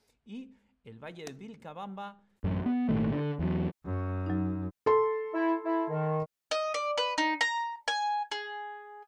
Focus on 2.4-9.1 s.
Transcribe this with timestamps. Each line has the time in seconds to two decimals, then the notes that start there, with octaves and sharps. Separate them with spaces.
2.44 A1 F#2
2.66 B3
2.89 G#1 A#2 D#3 A3
3.12 D3
3.39 E2 F#3
3.85 F#2
4.26 F#3 D#4
4.86 A4 C6
5.34 E4
5.65 E4
5.89 D#3
6.51 D#5
6.74 D5
6.98 B4
7.18 D#4
7.41 A#5
7.88 G#5
8.32 G#4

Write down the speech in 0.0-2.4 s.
Y el Valle de Vilcabamba